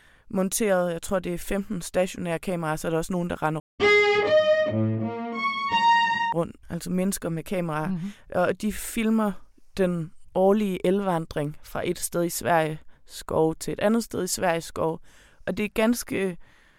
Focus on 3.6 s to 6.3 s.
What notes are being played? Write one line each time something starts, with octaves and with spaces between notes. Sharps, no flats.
G#4
D#5
A2
A#3
C#6
A#5